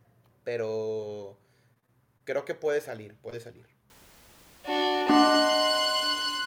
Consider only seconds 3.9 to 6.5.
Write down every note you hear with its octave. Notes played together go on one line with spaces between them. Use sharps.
D4 F#4
D4 D#5 F#5 C6 F#6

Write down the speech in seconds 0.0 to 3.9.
Pero creo que puede salir, puede salir.